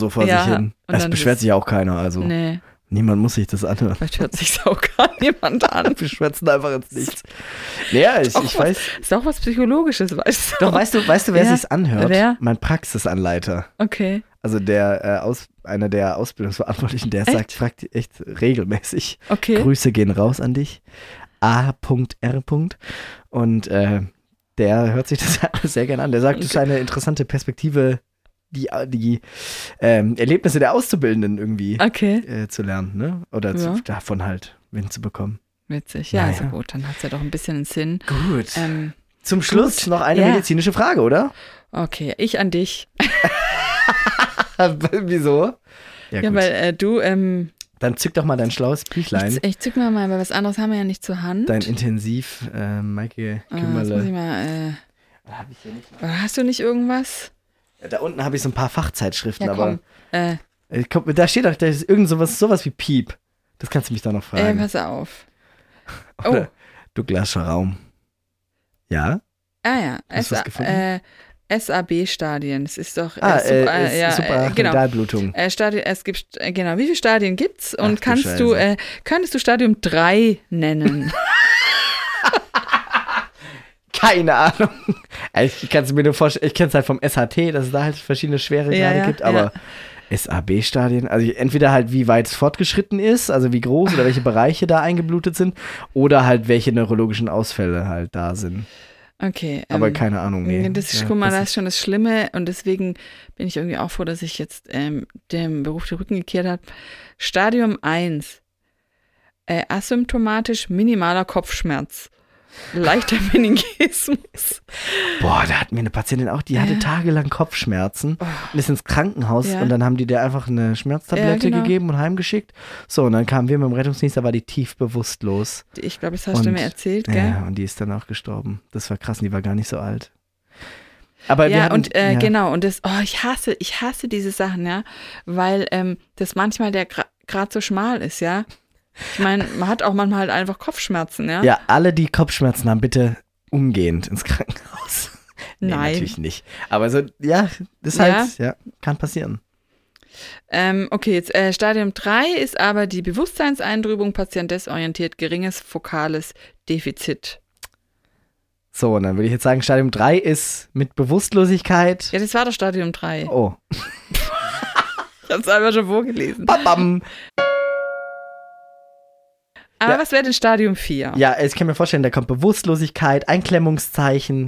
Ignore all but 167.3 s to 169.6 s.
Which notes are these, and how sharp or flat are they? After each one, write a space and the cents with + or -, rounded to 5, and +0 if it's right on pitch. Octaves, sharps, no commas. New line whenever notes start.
C#5 +20 F5 +20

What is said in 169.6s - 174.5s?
Aber Ja. was wäre denn Stadium 4? Ja, ich kann mir vorstellen, da kommt Bewusstlosigkeit, Einklemmungszeichen,